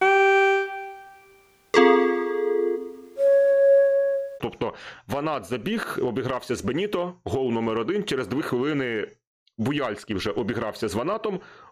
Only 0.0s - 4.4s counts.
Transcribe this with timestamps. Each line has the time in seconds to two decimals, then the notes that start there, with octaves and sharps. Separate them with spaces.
0.01 G4
1.74 C4 F4 G#4 A4
3.18 C#5